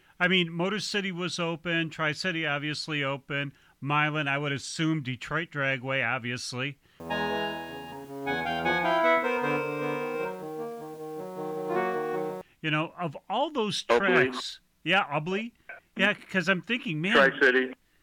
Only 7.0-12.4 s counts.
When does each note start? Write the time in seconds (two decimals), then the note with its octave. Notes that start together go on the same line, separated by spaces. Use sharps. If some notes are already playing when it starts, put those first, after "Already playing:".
Already playing: E2
7.10 G#3 G#5 A#5
7.29 E3
7.48 E2
7.68 C#3
7.88 C#3
8.07 C#3
8.26 E2 F#5 G#5
8.45 E2 F5 G5
8.65 F3 F#5 G#5
8.84 E4 F5 G5
9.03 B3 E5 F#5
9.23 B3 A#4 C5
9.43 D3 A#4 C5
9.61 D3
9.81 B3
10.00 D#3
10.19 F#3
10.40 D#3
10.58 A#3
10.78 D#3
10.97 D#3
11.17 F#3
11.37 D#3
11.55 F#3
11.69 F4
11.74 A#3 F#4
11.94 D#3
12.13 F#3